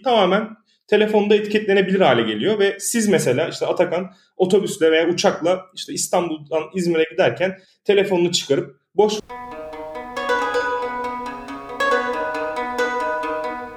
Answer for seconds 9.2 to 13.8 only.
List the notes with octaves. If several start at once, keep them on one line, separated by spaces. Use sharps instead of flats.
B3
D#3
D#3
B3
B3 C#5
B4
C#3 G#4
B4
C#3
B3
B3
C#3
C#3
B3
C#5
B3 B4
D#3
D#3
B3
B3 B4
D#3
D#3
B3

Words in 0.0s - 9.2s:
tamamen telefonda etiketlenebilir hale geliyor ve siz mesela işte Atakan otobüsle veya uçakla işte İstanbul'dan İzmir'e giderken telefonunu çıkarıp boş